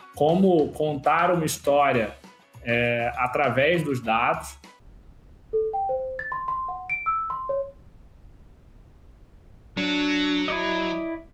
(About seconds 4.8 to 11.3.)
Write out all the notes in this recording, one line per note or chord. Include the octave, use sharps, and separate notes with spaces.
A4
G5
C5
A6
C6
C6
F#5
D7
E6
C6
C#5
F#3 D4
E4 D5 D#5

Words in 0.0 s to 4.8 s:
como contar uma história é, através dos dados,